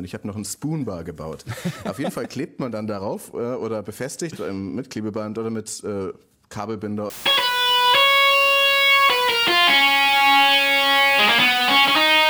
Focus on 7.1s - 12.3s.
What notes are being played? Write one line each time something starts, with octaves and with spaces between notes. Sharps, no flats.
C#5
B4
C#5
B4
A#4
F4
C#4
G#3
A#3
B3
C#4
C#4
D#4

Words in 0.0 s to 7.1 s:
Ich habe noch einen Spoonbar gebaut. Auf jeden Fall klebt man dann darauf äh, oder befestigt mit Klebeband oder mit äh, Kabelbinder